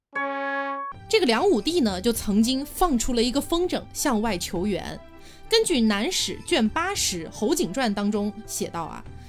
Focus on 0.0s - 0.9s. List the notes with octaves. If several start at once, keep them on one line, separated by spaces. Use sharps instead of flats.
C#4 C#5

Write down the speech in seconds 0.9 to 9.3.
这个梁武帝呢，就曾经放出了一个风筝向外求援。根据《南史》卷八十《侯景传》当中写道啊，